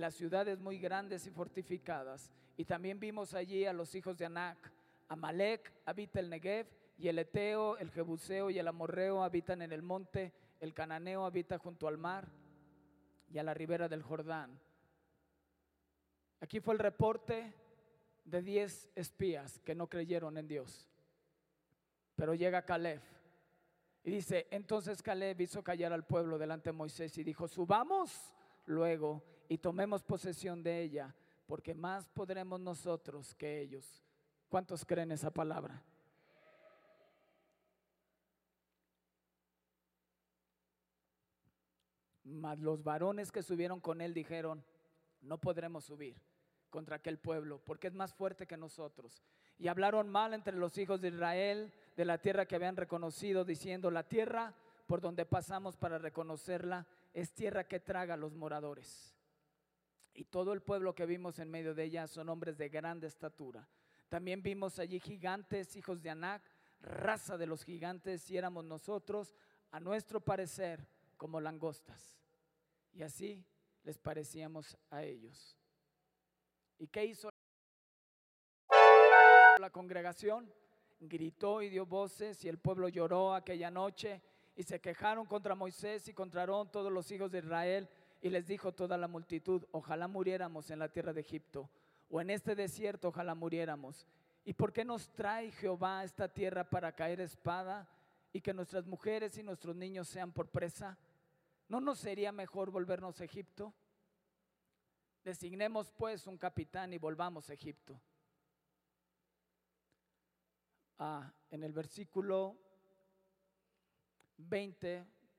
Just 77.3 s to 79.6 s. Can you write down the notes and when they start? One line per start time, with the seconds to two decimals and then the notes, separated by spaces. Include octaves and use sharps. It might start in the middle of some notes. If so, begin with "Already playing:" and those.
78.71 A4 B4 C#5 D5 F5 G5 A5
79.12 F#5 A#5 F#6 G6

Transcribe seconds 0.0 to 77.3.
las ciudades muy grandes y fortificadas. Y también vimos allí a los hijos de Anac, Amalek habita el Negev y el Eteo, el Jebuseo y el Amorreo habitan en el monte, el Cananeo habita junto al mar y a la ribera del Jordán. Aquí fue el reporte de diez espías que no creyeron en Dios. Pero llega Caleb y dice, entonces Caleb hizo callar al pueblo delante de Moisés y dijo, subamos luego y tomemos posesión de ella, porque más podremos nosotros que ellos ¿Cuántos creen esa palabra? Mas los varones que subieron con él dijeron, no podremos subir contra aquel pueblo, porque es más fuerte que nosotros. Y hablaron mal entre los hijos de Israel de la tierra que habían reconocido, diciendo, la tierra por donde pasamos para reconocerla es tierra que traga a los moradores. Y todo el pueblo que vimos en medio de ella son hombres de grande estatura también vimos allí gigantes, hijos de Anac, raza de los gigantes, y éramos nosotros, a nuestro parecer, como langostas. Y así les parecíamos a ellos. ¿Y qué hizo